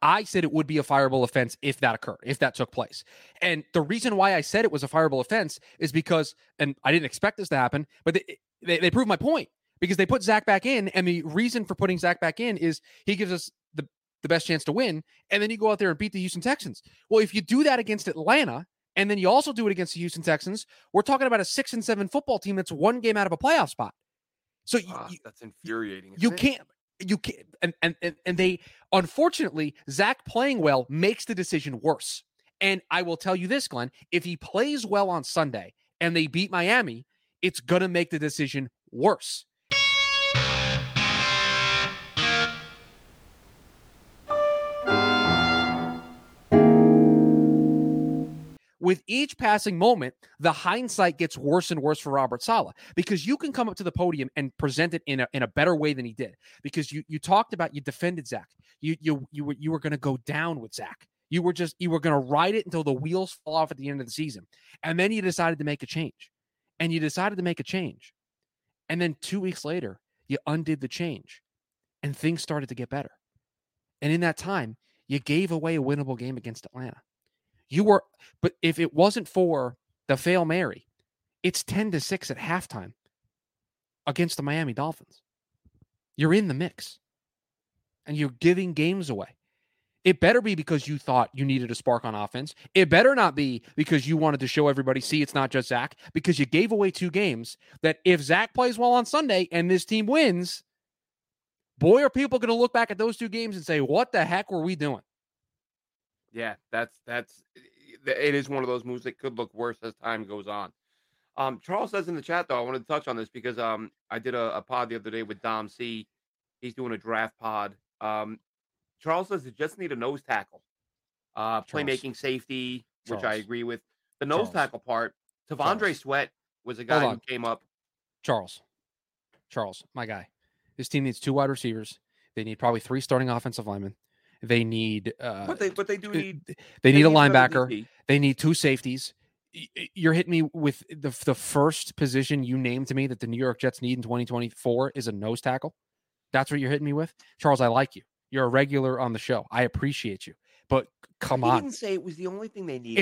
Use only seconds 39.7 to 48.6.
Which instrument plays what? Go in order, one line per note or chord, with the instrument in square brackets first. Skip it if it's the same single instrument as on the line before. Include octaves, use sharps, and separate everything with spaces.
[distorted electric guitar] C#5
C2
C3 G#3
G3 C5
D#3 A#3
[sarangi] D5 [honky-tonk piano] D6
[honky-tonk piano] G#2 G4 [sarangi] B3 [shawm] F5
[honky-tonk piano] A#1 E2
[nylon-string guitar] D#3 A#3 C4 D#4 E4 G#4